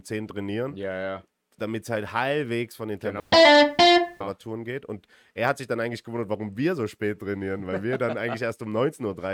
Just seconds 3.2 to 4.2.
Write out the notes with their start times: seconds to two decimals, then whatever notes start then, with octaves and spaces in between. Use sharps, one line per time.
3.34 E4
3.45 D4
3.79 F4